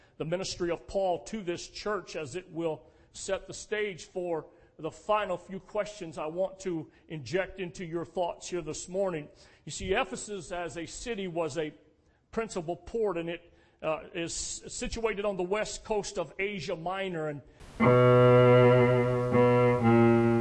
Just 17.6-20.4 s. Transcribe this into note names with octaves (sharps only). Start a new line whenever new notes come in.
B2
B2
A#2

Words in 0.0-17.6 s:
the ministry of Paul to this church as it will set the stage for the final few questions I want to inject into your thoughts here this morning. You see, Ephesus as a city was a principal port and it uh, is situated on the west coast of Asia Minor and,